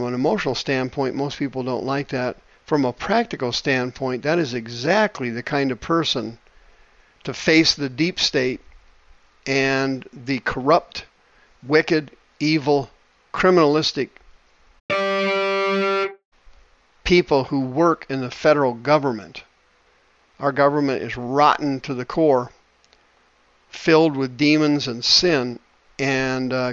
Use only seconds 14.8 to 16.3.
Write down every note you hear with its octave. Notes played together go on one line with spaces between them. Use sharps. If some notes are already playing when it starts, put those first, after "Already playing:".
G4 D5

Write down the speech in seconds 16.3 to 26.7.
people who work in the federal government. Our government is rotten to the core, filled with demons and sin, and uh,